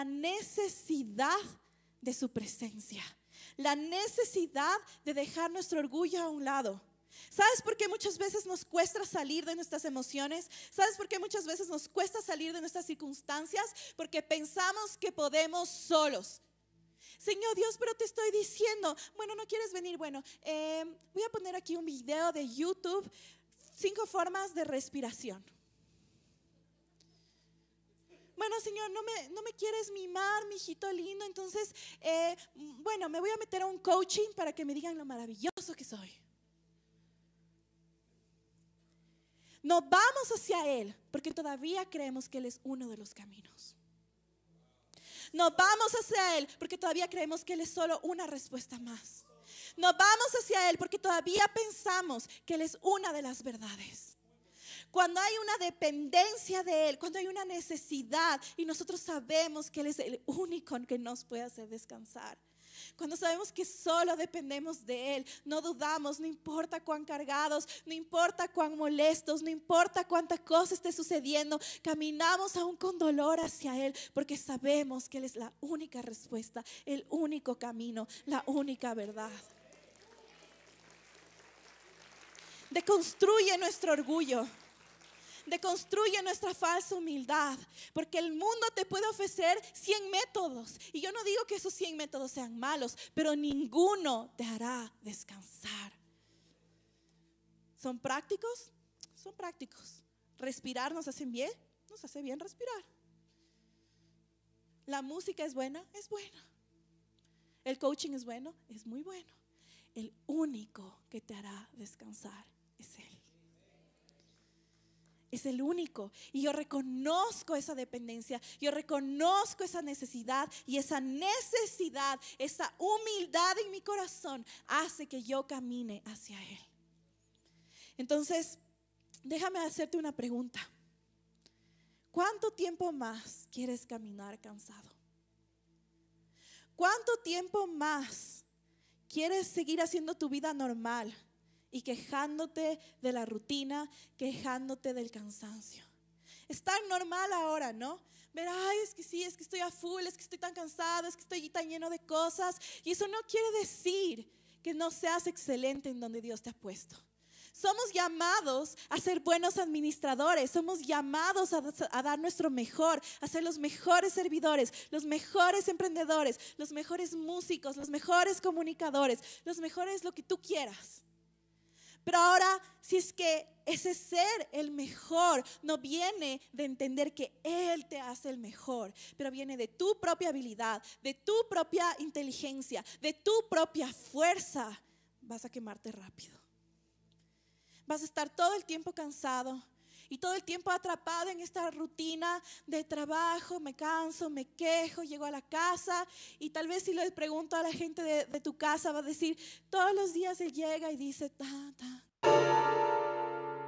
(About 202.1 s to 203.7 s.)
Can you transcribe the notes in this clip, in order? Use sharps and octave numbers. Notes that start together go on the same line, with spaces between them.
C#3 D4 F4 A4 A#4 A#5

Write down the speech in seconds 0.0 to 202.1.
necesidad de su presencia, la necesidad de dejar nuestro orgullo a un lado ¿Sabes por qué muchas veces nos cuesta salir de nuestras emociones? ¿Sabes por qué muchas veces nos cuesta salir de nuestras circunstancias? Porque pensamos que podemos solos. Señor Dios, pero te estoy diciendo, bueno, no quieres venir, bueno, em, voy a poner aquí un video de YouTube, cinco formas de respiración. Bueno, Señor, no me, no me quieres mimar, mi hijito lindo, entonces, eh, bueno, me voy a meter a un coaching para que me digan lo maravilloso que soy. No vamos hacia Él porque todavía creemos que Él es uno de los caminos. No vamos hacia Él porque todavía creemos que Él es solo una respuesta más. No vamos hacia Él porque todavía pensamos que Él es una de las verdades. Cuando hay una dependencia de Él, cuando hay una necesidad y nosotros sabemos que Él es el único que nos puede hacer descansar. Cuando sabemos que solo dependemos de Él, no dudamos, no importa cuán cargados, no importa cuán molestos, no importa cuánta cosa esté sucediendo, caminamos aún con dolor hacia Él porque sabemos que Él es la única respuesta, el único camino, la única verdad. Deconstruye nuestro orgullo deconstruye nuestra falsa humildad, porque el mundo te puede ofrecer 100 métodos. Y yo no digo que esos 100 métodos sean malos, pero ninguno te hará descansar. ¿Son prácticos? Son prácticos. ¿Respirar nos hace bien? Nos hace bien respirar. ¿La música es buena? Es buena. ¿El coaching es bueno? Es muy bueno. El único que te hará descansar es Él es el único. Y yo reconozco esa dependencia, yo reconozco esa necesidad y esa necesidad, esa humildad en mi corazón hace que yo camine hacia Él. Entonces, déjame hacerte una pregunta. ¿Cuánto tiempo más quieres caminar cansado? ¿Cuánto tiempo más quieres seguir haciendo tu vida normal? Y quejándote de la rutina, quejándote del cansancio. Es tan normal ahora, ¿no? Ver, ay, es que sí, es que estoy a full, es que estoy tan cansado, es que estoy tan lleno de cosas. Y eso no quiere decir que no seas excelente en donde Dios te ha puesto. Somos llamados a ser buenos administradores, somos llamados a, a, dar nuestro mejor, a ser los mejores servidores, los mejores emprendedores, los mejores músicos, los mejores comunicadores, los mejores lo que tú quieras. Pero ahora, si es que ese ser el mejor no viene de entender que Él te hace el mejor, pero viene de tu propia habilidad, de tu propia inteligencia, de tu propia fuerza, vas a quemarte rápido. Vas a estar todo el tiempo cansado y todo el tiempo atrapado en esta rutina de trabajo, me canso, me quejo, llego a la casa y tal vez si le pregunto a la gente de, tu casa va a decir, todos los días él llega y dice, ta, ta,